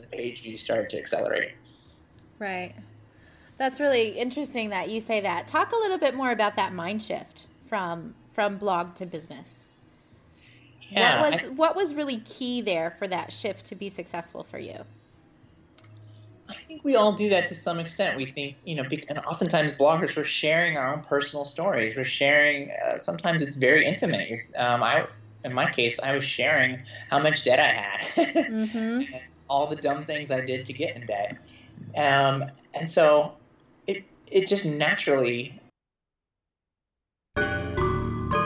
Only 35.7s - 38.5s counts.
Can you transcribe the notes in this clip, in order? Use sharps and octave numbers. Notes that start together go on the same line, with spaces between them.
F2 A2 C#4 G#4 D5
D1 D#2 F#4 D6
D#3 G3 A4 D5 C6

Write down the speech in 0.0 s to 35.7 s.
and page views started to accelerate. Right. That's really interesting that you say that. Talk a little bit more about that mind shift from from blog to business. Yeah, what was I, what was really key there for that shift to be successful for you? I think we all do that to some extent. We think, you know, and oftentimes bloggers we're sharing our own personal stories. We're sharing. Uh, sometimes it's very intimate. Um, I, in my case, I was sharing how much debt I had. mm-hmm. all the dumb things I did to get in debt. Um, and so it it just naturally